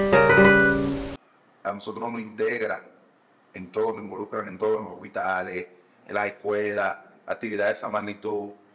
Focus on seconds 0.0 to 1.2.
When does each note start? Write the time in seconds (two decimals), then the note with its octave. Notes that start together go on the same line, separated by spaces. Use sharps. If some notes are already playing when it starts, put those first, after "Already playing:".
Already playing: G3
0.13 C#3 A#4
0.29 B4
0.37 G3
0.45 B4